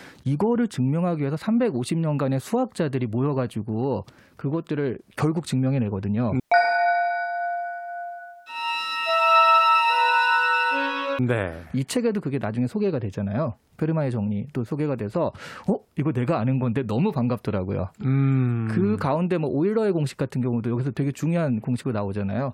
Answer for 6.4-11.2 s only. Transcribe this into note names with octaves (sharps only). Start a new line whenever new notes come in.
F5 F#6
A#5 E6
E5
B4
C#4